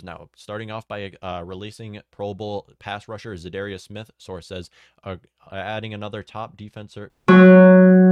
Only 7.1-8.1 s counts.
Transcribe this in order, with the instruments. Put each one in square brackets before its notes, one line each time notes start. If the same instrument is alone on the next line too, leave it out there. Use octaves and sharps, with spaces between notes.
[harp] F#3